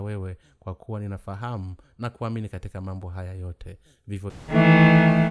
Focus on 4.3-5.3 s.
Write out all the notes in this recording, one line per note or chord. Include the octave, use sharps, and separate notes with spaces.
D#3 E3 A3